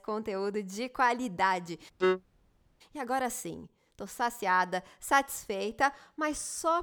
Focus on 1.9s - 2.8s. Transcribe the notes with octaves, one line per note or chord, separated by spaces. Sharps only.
F#3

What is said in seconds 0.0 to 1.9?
conteúdo de qualidade.